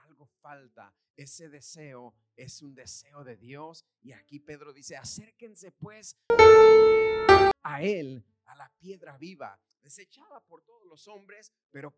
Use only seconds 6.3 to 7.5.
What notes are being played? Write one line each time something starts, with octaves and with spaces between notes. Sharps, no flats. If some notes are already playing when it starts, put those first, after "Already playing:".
Already playing: A#4
A4
G4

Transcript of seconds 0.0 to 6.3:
algo falta. Ese deseo es un deseo de Dios. Y aquí Pedro dice, acérquense pues